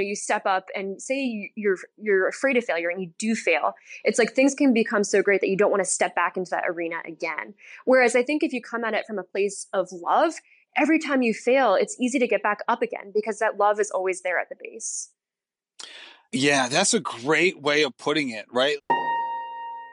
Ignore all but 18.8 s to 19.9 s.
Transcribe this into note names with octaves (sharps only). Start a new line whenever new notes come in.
A#5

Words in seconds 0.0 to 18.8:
you step up and say you're you're afraid of failure and you do fail it's like things can become so great that you don't want to step back into that arena again. Whereas i think if you come at it from a place of love every time you fail it's easy to get back up again because that love is always there at the base yeah, that's a great way of putting it, right?